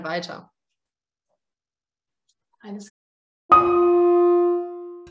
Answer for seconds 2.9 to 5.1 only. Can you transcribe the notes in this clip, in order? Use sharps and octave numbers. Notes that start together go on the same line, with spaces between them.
F4 D#6